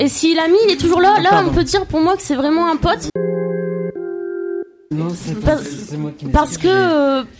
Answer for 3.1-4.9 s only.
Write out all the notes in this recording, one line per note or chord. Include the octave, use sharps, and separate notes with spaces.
F3 G4 G#4 C5
F4 G4